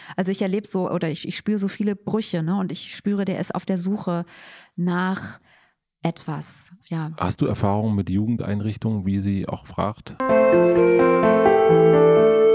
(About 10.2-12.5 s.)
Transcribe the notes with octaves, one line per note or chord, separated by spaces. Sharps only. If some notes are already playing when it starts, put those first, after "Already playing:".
Already playing: C4
A3 C5
F3
F3 A#4
C4
A3 A4
G4
E3
D4
A3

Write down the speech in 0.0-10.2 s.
also ich erlebe so oder ich, ich spüre so viele Brüche, ne? Und ich spüre, der ist auf der Suche nach etwas. Ja. Hast du Erfahrungen mit Jugendeinrichtungen, wie sie auch fragt?